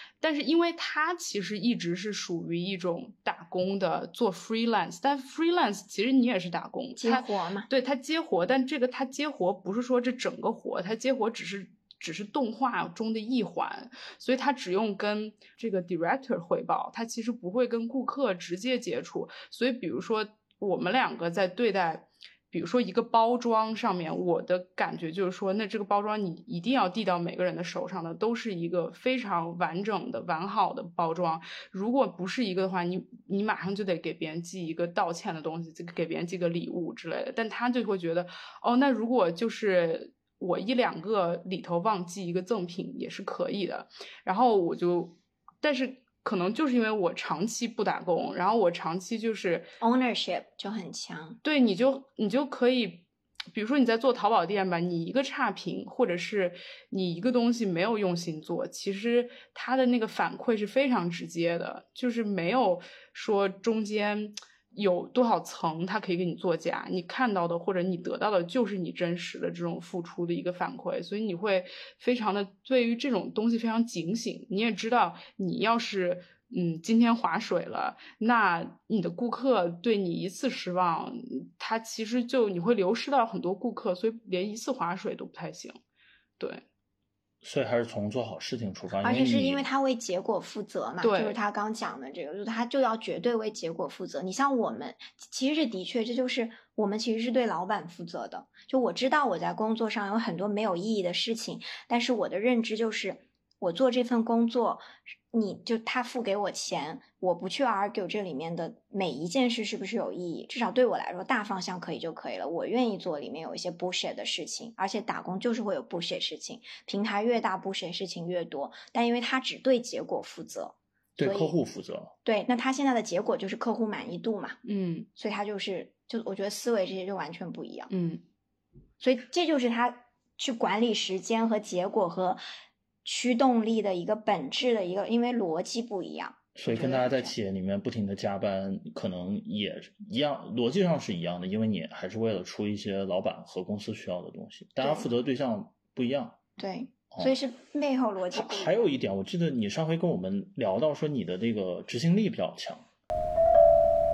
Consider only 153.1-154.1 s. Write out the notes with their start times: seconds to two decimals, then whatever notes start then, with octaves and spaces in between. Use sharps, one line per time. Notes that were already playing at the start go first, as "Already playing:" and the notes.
Already playing: D#5 F5
153.36 E5
153.46 F5
153.55 D5 E5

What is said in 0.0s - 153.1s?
但是因为他其实一直是属于一种打工的，做 freelance，但 freelance 其实你也是打工接活嘛？对他接活，但这个他接活不是说这整个活，他接活只是。只是动画中的一环，所以他只用跟这个 director 汇报，他其实不会跟顾客直接接触。所以，比如说我们两个在对待，比如说一个包装上面，我的感觉就是说，那这个包装你一定要递到每个人的手上的，都是一个非常完整的、完好的包装。如果不是一个的话，你你马上就得给别人寄一个道歉的东西，给别人寄个礼物之类的。但他就会觉得，哦，那如果就是。我一两个里头忘记一个赠品也是可以的，然后我就，但是可能就是因为我长期不打工，然后我长期就是 ownership 就很强，对，你就你就可以，比如说你在做淘宝店吧，你一个差评或者是你一个东西没有用心做，其实它的那个反馈是非常直接的，就是没有说中间。有多少层，它可以给你作假？你看到的或者你得到的，就是你真实的这种付出的一个反馈，所以你会非常的对于这种东西非常警醒。你也知道，你要是嗯今天划水了，那你的顾客对你一次失望，他其实就你会流失到很多顾客，所以连一次划水都不太行。对，所以还是从做好事情出发，而且是因为他为结果负责嘛，就是他刚讲的这个，就是他就要绝对为结果负责。你像我们，其实是的确这就是我们其实是对老板负责的。就我知道我在工作上有很多没有意义的事情，但是我的认知就是我做这份工作，你就他付给我钱，我不去 argue 这里面的每一件事是不是有意义，至少对我来说大方向可以就可以了。我愿意做里面有一些 bullshit 的事情，而且打工就是会有 bullshit 事情，平台越大 bullshit 事情越多，但因为他只对结果负责，对客户负责。对，那他现在的结果就是客户满意度嘛，嗯所以他就是就我觉得思维这些就完全不一样。嗯所以这就是他去管理时间和结果和驱动力的一个本质的一个，因为逻辑不一样。所以跟大家在企业里面不停的加班，可能也一样，逻辑上是一样的，因为你还是为了出一些老板和公司需要的东西，大家负责对象不一样。对，哦所以是背后逻辑还不一样。还有一点，我记得你上回跟我们聊到说你的这个执行力比较强，